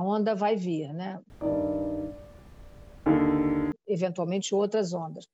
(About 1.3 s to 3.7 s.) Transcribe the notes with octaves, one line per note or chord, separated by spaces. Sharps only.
G2 D#3 D5
D#2 D3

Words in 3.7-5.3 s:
Eventualmente outras ondas.